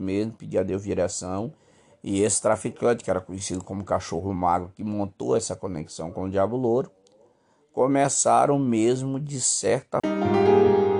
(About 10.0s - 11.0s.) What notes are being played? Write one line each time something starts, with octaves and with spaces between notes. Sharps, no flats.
G3 D#4
G#2 F4
G4
A#3 G#4
G#2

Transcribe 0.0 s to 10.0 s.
mesmo, pedir a Deus direção. E esse traficante, que era conhecido como cachorro mago, que montou essa conexão com o Diabo Louro, começaram mesmo, de certa